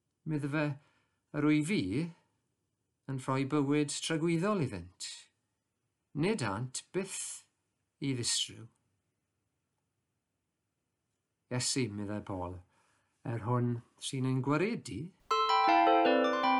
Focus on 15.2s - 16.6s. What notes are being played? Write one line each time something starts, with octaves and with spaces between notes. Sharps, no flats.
A4 C6 E6
G5 B5
G5
E4 F5 A5
A4 C5
C4 B4 D5
D6
C6
C4 G5 B5